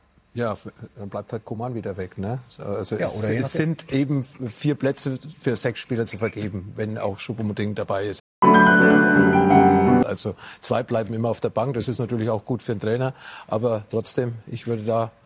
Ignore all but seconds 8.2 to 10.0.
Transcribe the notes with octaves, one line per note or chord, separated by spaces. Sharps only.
D3 F#3 A3 D4 B5
G6
F#6
D3 F#3 A3 D4
F#6
F#2 D3 G3
G5
F#2 D3 G3 F#5
B2 F#3 B3 D4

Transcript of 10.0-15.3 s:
Also zwei bleiben immer auf der Bank. Das ist natürlich auch gut für den Trainer. Aber trotzdem, ich würde da,